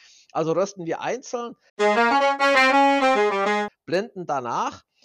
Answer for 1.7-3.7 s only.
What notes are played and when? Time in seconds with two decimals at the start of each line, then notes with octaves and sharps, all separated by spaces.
1.80 G#3
1.95 A#3
2.10 C#4
2.20 C#4
2.40 C#4
2.55 C4
2.70 C#4
3.01 C4
3.16 G#3
3.30 G3
3.45 G#3